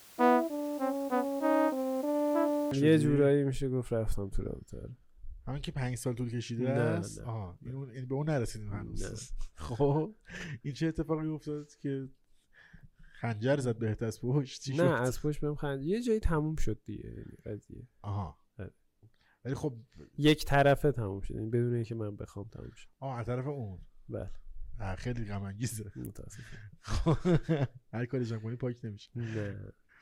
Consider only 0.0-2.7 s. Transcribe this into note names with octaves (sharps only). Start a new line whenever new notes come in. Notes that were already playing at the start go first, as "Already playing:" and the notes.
B3 E4
D4
C4 C#4
B3 C#4
C#4 D#4
C4
D4
E4